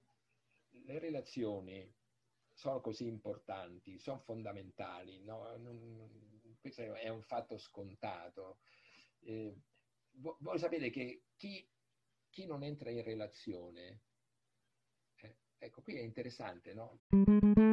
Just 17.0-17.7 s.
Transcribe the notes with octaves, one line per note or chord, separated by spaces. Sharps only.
G3
G#3
G#3
A3